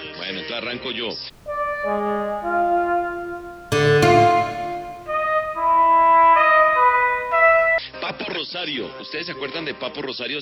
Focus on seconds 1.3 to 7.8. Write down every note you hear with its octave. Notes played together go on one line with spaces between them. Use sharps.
D5
G#3
F4
D3
F4
D#5
E4
D#5
B4
E5